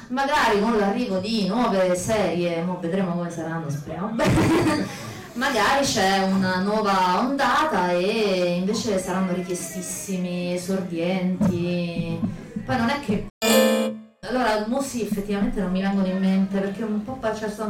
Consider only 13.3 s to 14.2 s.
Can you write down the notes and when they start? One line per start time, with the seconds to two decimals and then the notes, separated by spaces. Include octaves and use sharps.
13.42 A3
13.45 A#3
13.47 D4
13.50 G#4
13.53 C5